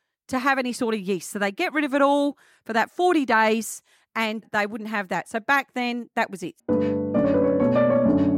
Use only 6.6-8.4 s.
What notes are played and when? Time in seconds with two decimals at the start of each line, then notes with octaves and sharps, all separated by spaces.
6.68 G2 D3 A3 B4
7.14 F#2 D3 A3 D5
7.24 C#5
7.34 B4
7.44 C#5
7.60 B2 A3 C#5
7.75 D5
7.90 C#5
8.05 F#2 D3 A3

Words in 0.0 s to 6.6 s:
to have any sort of yeast. So they get rid of it all for that 40 days and they wouldn't have that. So back then, that was it.